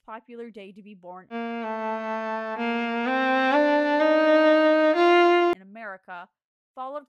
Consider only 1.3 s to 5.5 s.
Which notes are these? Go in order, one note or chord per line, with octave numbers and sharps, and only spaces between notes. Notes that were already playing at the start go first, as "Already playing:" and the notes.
Already playing: A#3
A3
A#3
C4
D4
D#4
F4